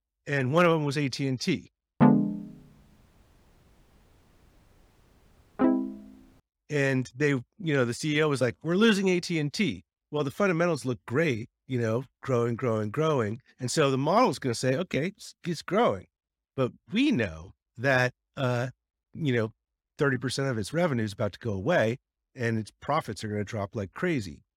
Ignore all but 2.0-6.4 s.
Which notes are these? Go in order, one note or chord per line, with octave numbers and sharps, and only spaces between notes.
D3 F3 G#3 B3 D4
G#3 C4 E4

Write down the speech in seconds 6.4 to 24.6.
And they, you know, the CEO was like, "We're losing AT and T." Well, the fundamentals look great, you know, growing, growing, growing, and so the model is going to say, "Okay, it's, it's growing," but we know that, uh, you know, thirty percent of its revenue is about to go away, and its profits are going to drop like crazy.